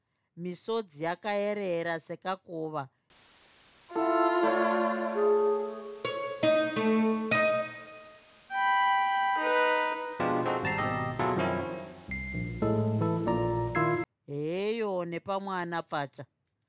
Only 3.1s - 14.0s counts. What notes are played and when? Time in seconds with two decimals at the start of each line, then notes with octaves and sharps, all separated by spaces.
3.95 E4 F4 A4
4.43 A3 C#5 D5
5.15 G#4
6.05 C#5
6.43 D#4
6.76 A3
7.31 D#4 D#5
8.52 G5 B5
9.38 D#4 B4
10.20 B2 F3 G#3 D4 F4 G4
10.46 C4 D#4 F#4 G#4 A4
10.63 G#1 G3 A5 A#5 C7
10.78 G#1 G#2 B2 G4 D#5 E6
11.19 B2 F#3 E4 F4 G#4 A4
11.36 F#2 D#3 F3 C4 C#4 E4
12.08 C2 C7
12.34 A#1
12.62 A2 G#3 A4
13.01 E3 E4 A4
13.26 A#1 A#2 D5 A#5
13.75 D#3 E4 F4 E6 G#6 C7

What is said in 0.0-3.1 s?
Misodzi yakayerera sekakova